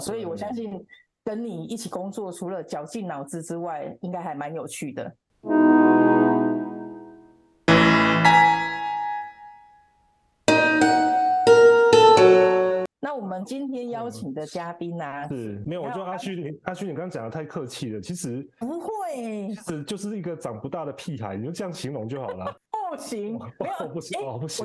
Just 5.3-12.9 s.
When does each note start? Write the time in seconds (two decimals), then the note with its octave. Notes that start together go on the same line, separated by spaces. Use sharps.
5.46 B2 G#3 D#4 E4
7.68 A1 E3
8.25 G#5 A#5 B6
10.48 D#4
10.81 F#5
11.47 A#4
11.93 A4
12.17 F#3